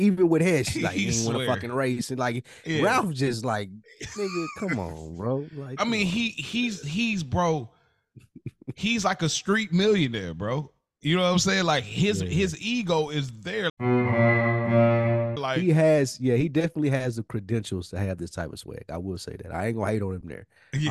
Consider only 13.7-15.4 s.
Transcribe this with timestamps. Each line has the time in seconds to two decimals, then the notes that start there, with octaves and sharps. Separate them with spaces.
13.80 B2
14.08 A#2
14.66 A#2